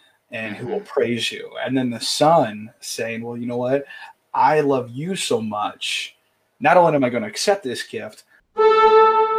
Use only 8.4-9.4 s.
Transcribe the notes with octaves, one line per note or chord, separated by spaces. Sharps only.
A4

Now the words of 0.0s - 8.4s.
and who will praise you. And then the Son saying, Well, you know what? I love you so much. Not only am I going to accept this gift,